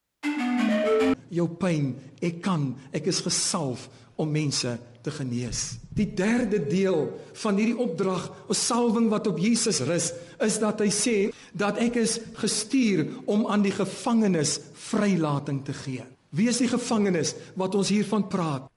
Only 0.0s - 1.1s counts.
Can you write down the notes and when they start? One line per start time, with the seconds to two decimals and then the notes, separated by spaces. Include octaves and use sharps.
0.24 D4
0.38 B3
0.58 A3
0.70 D#5
0.85 A4
1.00 C4